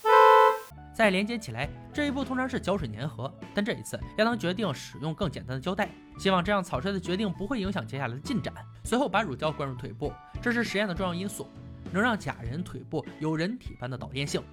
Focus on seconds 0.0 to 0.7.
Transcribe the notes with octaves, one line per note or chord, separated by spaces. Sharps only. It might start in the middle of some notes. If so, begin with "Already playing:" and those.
A4 B4 C5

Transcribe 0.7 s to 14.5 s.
再连接起来，这一步通常是胶水粘合，但这一次亚当决定使用更简单的胶带，希望这样草率的决定不会影响接下来的进展。随后把乳胶灌入腿部，这是实验的重要因素，能让假人腿部有人体般的导电性。